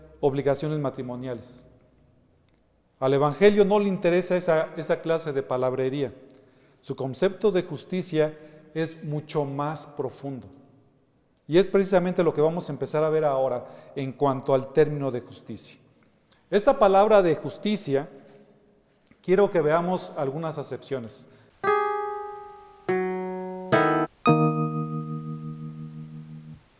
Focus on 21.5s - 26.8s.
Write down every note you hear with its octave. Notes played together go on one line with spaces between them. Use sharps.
G4 G#4
F#3
D#3 B3 E4 A4
D#3 A#3 D#6